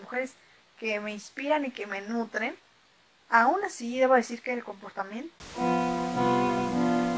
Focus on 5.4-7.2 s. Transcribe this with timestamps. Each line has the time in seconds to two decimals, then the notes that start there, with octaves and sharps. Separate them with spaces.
5.56 F3 B3 F4
6.13 C3 G3 B3 F4
6.70 F3 B3 D4 F4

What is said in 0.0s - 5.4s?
mujeres que me inspiran y que me nutren, aún así debo decir que el comportamiento,